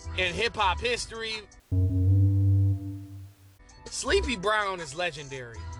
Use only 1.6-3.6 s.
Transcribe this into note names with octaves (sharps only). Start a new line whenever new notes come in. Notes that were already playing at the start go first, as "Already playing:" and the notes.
F#2
F#2
G2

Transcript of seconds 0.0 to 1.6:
in hip hop history,